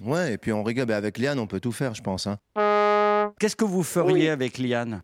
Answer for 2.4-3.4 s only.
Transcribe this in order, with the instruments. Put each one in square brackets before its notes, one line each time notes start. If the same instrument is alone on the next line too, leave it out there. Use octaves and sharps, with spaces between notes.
[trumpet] G#3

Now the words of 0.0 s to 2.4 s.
Ouais, et puis on rigole Ben, avec Liane, on peut tout faire, je pense hein.